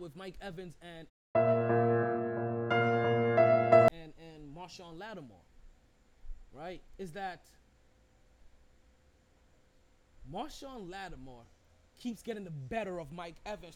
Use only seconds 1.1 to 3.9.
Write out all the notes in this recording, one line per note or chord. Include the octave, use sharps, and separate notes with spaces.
A#2 E5
A#2
A#2
A#2
A#2 F5
A#2
A#2 E5
A#2 E5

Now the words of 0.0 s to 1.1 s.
with Mike Evans and